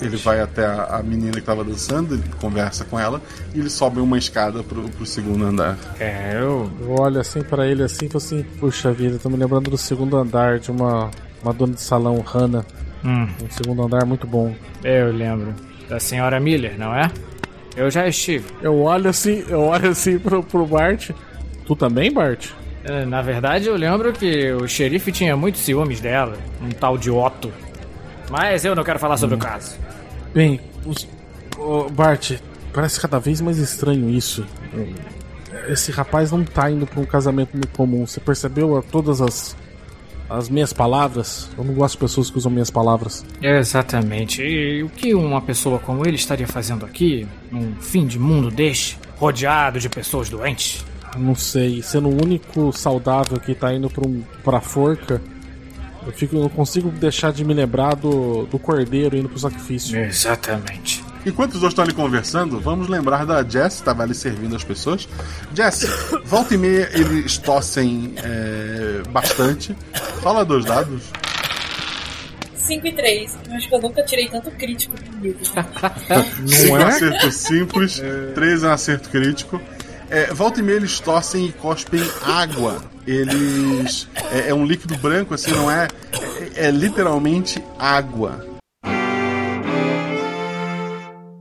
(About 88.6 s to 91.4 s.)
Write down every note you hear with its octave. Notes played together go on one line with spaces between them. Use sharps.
G2 B2 F4 G4 A4
C3 E3 C4 D4 G#4
F3 A4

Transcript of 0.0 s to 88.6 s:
Ele vai até a, a menina que tava dançando, ele conversa com ela e eles sobem uma escada pro, pro segundo andar. É, eu. Eu olho assim pra ele assim e falo assim, puxa vida, tô me lembrando do segundo andar de uma, uma dona de salão, Hannah. Hum, Um segundo andar muito bom. eu lembro. Da senhora Miller, não é? Eu já estive. Eu olho assim, eu olho assim pro, pro Bart. Tu também, Bart? É, Na verdade, eu lembro que o xerife tinha muitos ciúmes dela, um tal de Otto. Mas eu não quero falar sobre o caso. Bem, os, ô, Bart, parece cada vez mais estranho isso. Esse rapaz não tá indo pra um casamento muito comum. Você percebeu todas as, as minhas palavras? Eu não gosto de pessoas que usam minhas palavras. Exatamente. E o que uma pessoa como ele estaria fazendo aqui, num fim de mundo deste, rodeado de pessoas doentes? Não sei, sendo o único saudável que tá indo pra, um, pra forca, eu fico, não consigo deixar de me lembrar do, do cordeiro indo pro sacrifício. Exatamente. Enquanto os dois estão ali conversando, vamos lembrar da Jess, que tava ali servindo as pessoas. Jess, volta e meia eles tossem é, bastante. Fala dois dados. 5 e 3. Eu acho que eu nunca tirei tanto crítico comigo. Cinco acertos simples, três é um acerto crítico. É, volta e meia eles tossem e cospem água. Eles. É, é um líquido branco, assim, não é. É, é literalmente água.